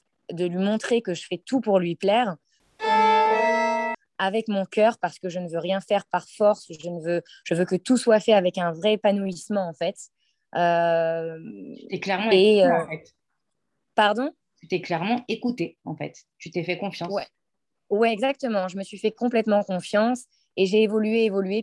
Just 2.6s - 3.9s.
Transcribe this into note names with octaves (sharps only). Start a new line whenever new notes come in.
G#3 A4
A#3 E5